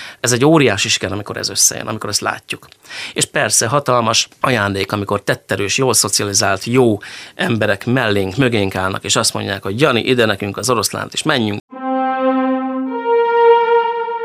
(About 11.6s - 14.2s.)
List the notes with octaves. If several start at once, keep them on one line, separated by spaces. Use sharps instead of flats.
C4
A#4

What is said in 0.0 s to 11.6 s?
Ez egy óriási siker, amikor ez összejön, amikor ezt látjuk. És persze hatalmas ajándék, amikor tetterős, jól szocializált, jó emberek mellénk, mögénk állnak, és azt mondják, hogy Jani, ide nekünk az oroszlánt, és menjünk,